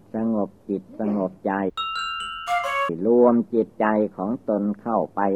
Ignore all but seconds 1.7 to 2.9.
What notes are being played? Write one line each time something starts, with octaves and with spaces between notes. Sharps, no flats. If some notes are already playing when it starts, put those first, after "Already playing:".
E6 F7
F6 G6 F7
F#7
F5 D6
C#5 C6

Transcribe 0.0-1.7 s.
สงบจิตสงบใจ